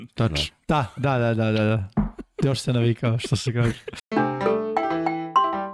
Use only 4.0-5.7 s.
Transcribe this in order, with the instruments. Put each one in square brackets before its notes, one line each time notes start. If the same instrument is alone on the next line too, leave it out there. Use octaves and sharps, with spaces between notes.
[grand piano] A3
[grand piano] C3 C4 [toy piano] D4
[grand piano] G3
[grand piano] A3 [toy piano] A4
[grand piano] E4 [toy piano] G5
[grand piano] G4
E3 E4
[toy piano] G5
[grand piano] G4 [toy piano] C6
[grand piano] E4
G3 G4